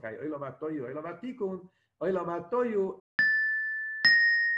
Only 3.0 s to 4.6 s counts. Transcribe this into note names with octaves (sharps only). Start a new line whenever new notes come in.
A6
A#6